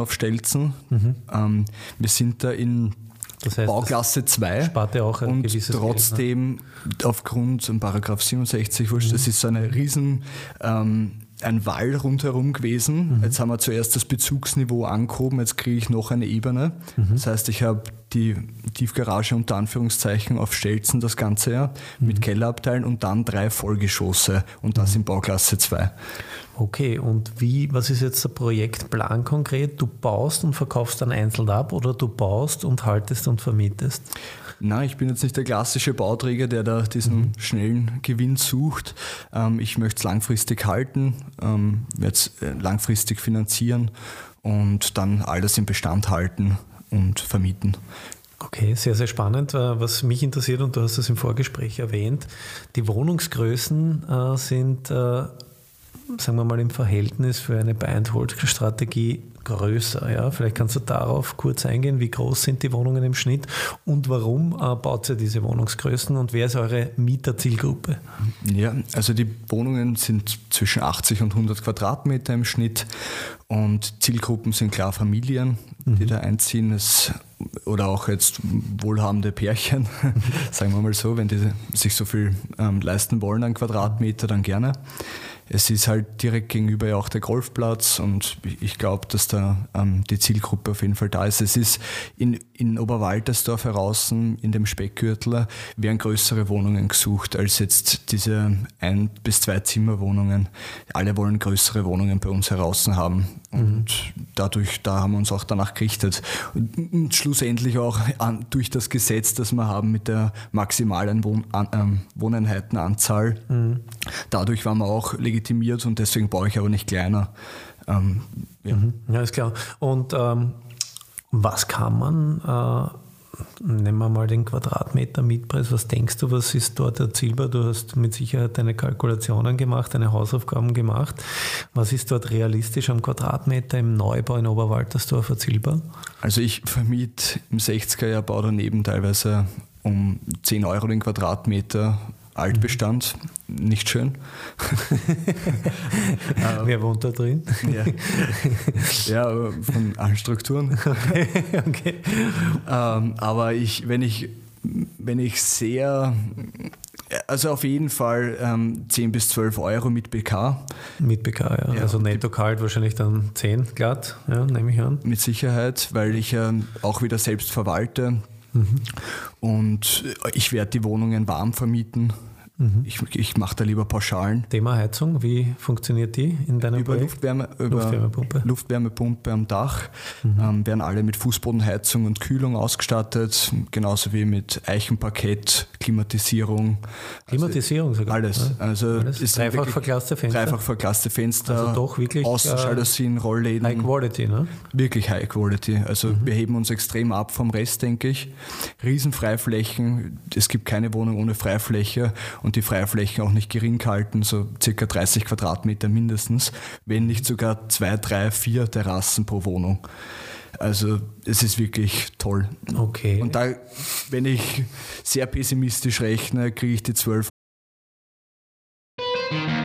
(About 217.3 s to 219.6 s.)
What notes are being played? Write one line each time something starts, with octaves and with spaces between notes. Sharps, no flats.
B4
C5
D#3
D#2